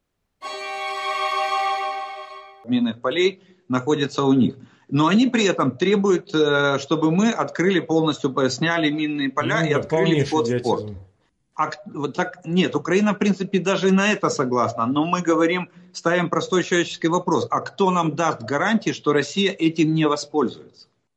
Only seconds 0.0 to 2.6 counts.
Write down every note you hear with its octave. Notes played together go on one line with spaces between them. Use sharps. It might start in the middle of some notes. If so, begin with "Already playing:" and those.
G4 D#5 C#6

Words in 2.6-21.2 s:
минных полей находится у них. Но они при этом требуют, э, чтобы мы открыли полностью, сняли минные поля ну, и открыли вход в порт. А, вот так, нет, Украина, в принципе, даже на это согласна. Но мы говорим, ставим простой человеческий вопрос. А кто нам даст гарантии, что Россия этим не воспользуется?